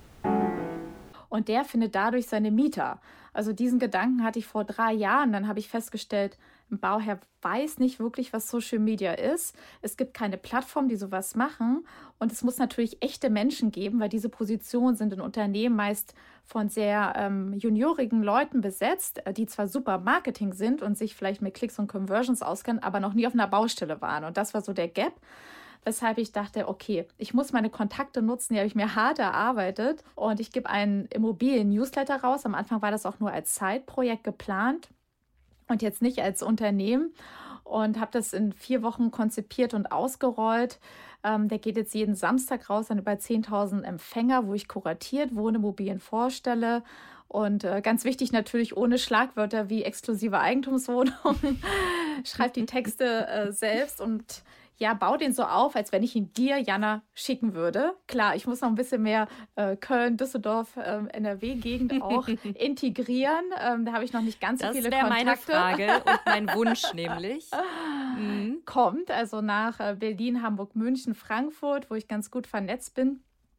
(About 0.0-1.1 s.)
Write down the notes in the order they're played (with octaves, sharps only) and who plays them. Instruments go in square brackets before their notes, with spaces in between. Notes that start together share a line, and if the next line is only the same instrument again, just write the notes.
[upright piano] F#3 [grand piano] G#3 C#4 F#4 A4
[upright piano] F3
E3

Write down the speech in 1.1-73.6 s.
und der findet dadurch seine Mieter. Also diesen Gedanken hatte ich vor drei Jahren. Dann habe ich festgestellt, ein Bauherr weiß nicht wirklich, was Social Media ist. Es gibt keine Plattform, die sowas machen. Und es muss natürlich echte Menschen geben, weil diese Positionen sind in Unternehmen meist von sehr ähm, juniorigen Leuten besetzt, äh, die zwar super Marketing sind und sich vielleicht mit Klicks und Conversions auskennen, aber noch nie auf einer Baustelle waren. Und das war so der Gap weshalb ich dachte, okay, ich muss meine Kontakte nutzen, die habe ich mir hart erarbeitet und ich gebe einen Immobilien-Newsletter raus. Am Anfang war das auch nur als Zeitprojekt geplant und jetzt nicht als Unternehmen und habe das in vier Wochen konzipiert und ausgerollt. Ähm, der geht jetzt jeden Samstag raus an über 10.000 Empfänger, wo ich kuratiert Wohnimmobilien vorstelle. Und äh, ganz wichtig natürlich ohne Schlagwörter wie exklusive Eigentumswohnung. Schreibt die Texte äh, selbst und ja, bau den so auf, als wenn ich ihn dir, Jana, schicken würde. Klar, ich muss noch ein bisschen mehr äh, Köln, Düsseldorf, äh, NRW-Gegend auch integrieren. Ähm, da habe ich noch nicht ganz das so viele Kontakte. meine Frage und mein Wunsch nämlich. Mhm. Kommt also nach äh, Berlin, Hamburg, München, Frankfurt, wo ich ganz gut vernetzt bin